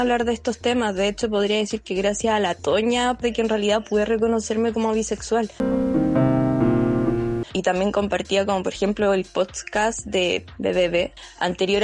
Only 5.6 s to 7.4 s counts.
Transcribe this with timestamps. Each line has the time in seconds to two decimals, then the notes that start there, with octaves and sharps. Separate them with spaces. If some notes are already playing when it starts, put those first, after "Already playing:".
Already playing: G3 A#3 C4
5.72 C4
5.94 D#3
6.15 C3
6.60 A#2
7.06 A#2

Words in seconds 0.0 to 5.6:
hablar de estos temas, de hecho podría decir que gracias a la Toña, de que en realidad pude reconocerme como bisexual.